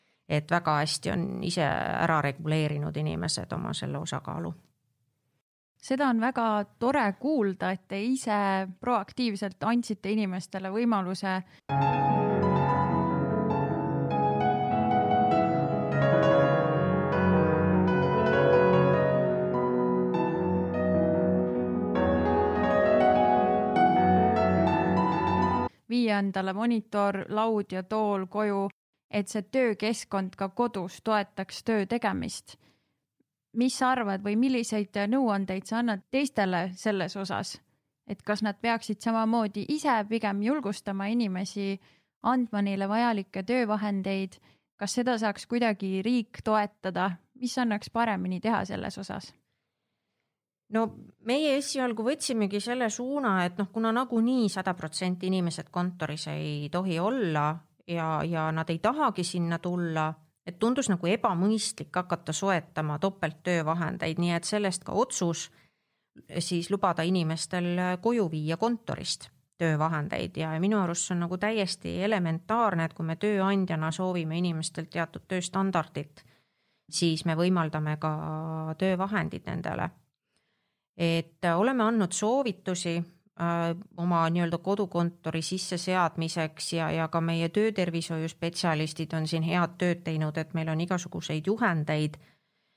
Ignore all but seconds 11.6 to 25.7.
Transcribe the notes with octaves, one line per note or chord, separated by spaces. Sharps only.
C#3 G#5
A5
B3 G#5
G#3
F#2
B5
C#3
A5
B3 B5
E3
C#3
A3
C#3 A5
E3
C#3
G#3 G#5
A2
F#5
B3
A2 E5
G#3 F#5
A2 F#5
E3 E5
C#3
G#3
C#3 D#5
C#5
E3 B4
C#5
C#3
D#3
F#2
G#3
F#2 B4
D#3
F#2
F#3
C#3 B4
B4
A3 E5
B4
C#3 C#5
F#3 B4
C#3 C#5
F#3 D#5
B2
B3
B2 B5
F#3
B2
E3 A5
F#2
B3
F#2 D#5
E3
F#2
B2
B3
G#3
E2 C#5
B2
G#4
B3
G#3 D#5
C#5
B2 D#5
E5
B3
F#5
B2 G#5
G#3
B2
E3 F#5
F#2
A3
F#2 E5
E3
A5
F#2
E3 B5
F#2 A5
A5
B3
B5